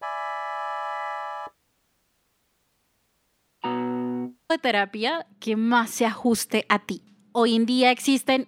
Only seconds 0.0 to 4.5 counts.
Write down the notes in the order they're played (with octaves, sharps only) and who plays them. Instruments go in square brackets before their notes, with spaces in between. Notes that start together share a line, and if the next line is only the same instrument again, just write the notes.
[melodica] D5 E5 G#5 B5
[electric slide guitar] B2 B3 F#4 A#5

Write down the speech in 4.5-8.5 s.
de terapia que más se ajuste a ti. Hoy en día existen